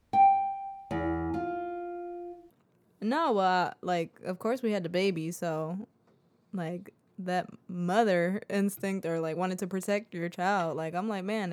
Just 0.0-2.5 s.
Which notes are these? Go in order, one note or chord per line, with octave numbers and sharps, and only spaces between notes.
G5
E2
F4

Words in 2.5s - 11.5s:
no, uh, like of course we had the baby, so like that mother instinct or like wanted to protect your child. Like I'm like, man,